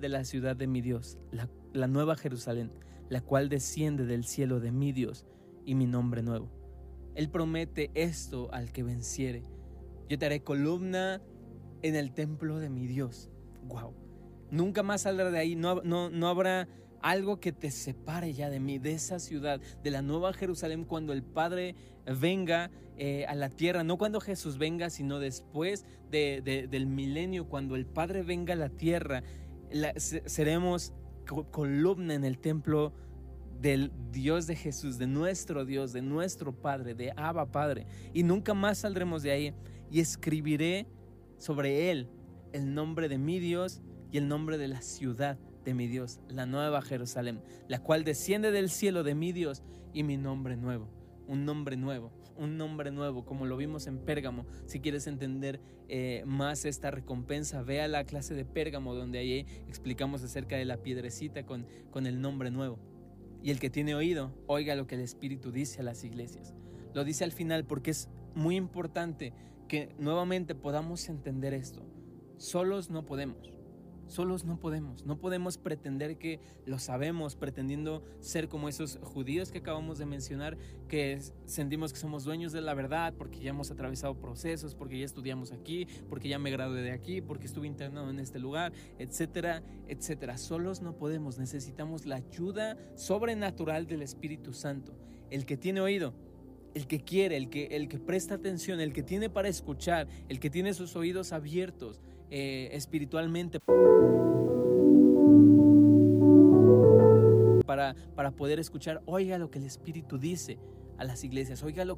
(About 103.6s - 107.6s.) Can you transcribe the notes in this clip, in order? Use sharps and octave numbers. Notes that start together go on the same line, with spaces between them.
F#3 B4
A4
B2 E4
B2
B3
F#3 B3
D4
F#3 B3
D4
A2
D4
A2 D4
F#3
F#3 D4
E4
A2 F#4
B4
A2 A4
B4
A4
F#3
F#3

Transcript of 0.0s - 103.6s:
de la ciudad de mi Dios, la, nueva Jerusalén, la cual desciende del cielo de mi Dios y mi nombre nuevo. Él promete esto al que venciere. Yo te haré columna en el templo de mi Dios. Wow. Nunca más saldrá de ahí. No, no, no habrá algo que te separe ya de mí, de esa ciudad, de la nueva Jerusalén, cuando el Padre venga eh, a la tierra, no cuando Jesús venga, sino después del milenio, cuando el Padre venga a la tierra, seremos columna en el templo del Dios de Jesús, de nuestro Dios, de nuestro Padre, de Abba Padre, y nunca más saldremos de ahí, y escribiré sobre él el nombre de mi Dios y el nombre de la ciudad de mi Dios, la nueva Jerusalén, la cual desciende del cielo de mi Dios y mi nombre nuevo. Un nombre nuevo, un nombre nuevo, como lo vimos en Pérgamo. Si quieres entender eh, más esta recompensa, ve a la clase de Pérgamo, donde ahí explicamos acerca de la piedrecita con, con el nombre nuevo. Y el que tiene oído, oiga lo que el Espíritu dice a las iglesias. Lo dice al final porque es muy importante que nuevamente podamos entender esto. Solos no podemos. Solos no podemos, no podemos pretender que lo sabemos, pretendiendo ser como esos judíos que acabamos de mencionar, que sentimos que somos dueños de la verdad porque ya hemos atravesado procesos, porque ya estudiamos aquí, porque ya me gradué de aquí, porque estuve internado en este lugar, etcétera, etcétera. Solos no podemos, necesitamos la ayuda sobrenatural del Espíritu Santo. El que tiene oído, el que quiere, el que, el que presta atención, el que tiene para escuchar, el que tiene sus oídos abiertos, eh, espiritualmente